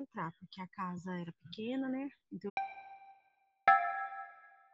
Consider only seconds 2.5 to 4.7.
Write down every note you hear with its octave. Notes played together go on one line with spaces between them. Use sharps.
G5
F5 G5 E6 G#6 A6